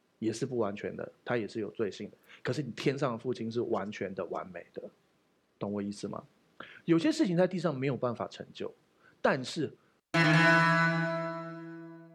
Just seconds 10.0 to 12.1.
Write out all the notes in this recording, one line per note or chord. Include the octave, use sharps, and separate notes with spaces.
E3
D#3
E3